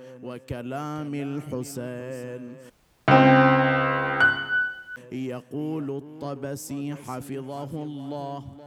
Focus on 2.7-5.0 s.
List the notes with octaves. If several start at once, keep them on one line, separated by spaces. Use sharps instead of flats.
C#2 C4
F#6